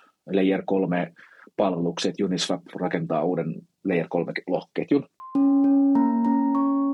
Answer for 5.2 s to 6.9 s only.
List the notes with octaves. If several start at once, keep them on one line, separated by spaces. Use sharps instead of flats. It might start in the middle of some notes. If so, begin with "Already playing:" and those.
Already playing: C6
C#4
C#4
A#3 A#5
C#4 A#5
C#4 C#6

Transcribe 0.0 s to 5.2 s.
Layer 3 palvelukset, että Uniswap rakentaa uuden Layer 3 lohketjun.